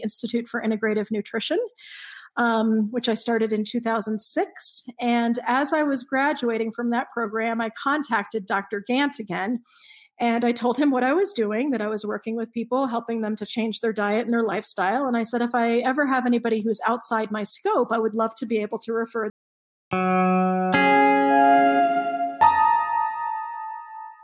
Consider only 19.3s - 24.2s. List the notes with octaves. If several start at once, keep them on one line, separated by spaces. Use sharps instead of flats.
F#3
C#4 G#4
F5
A5 A#5 D#6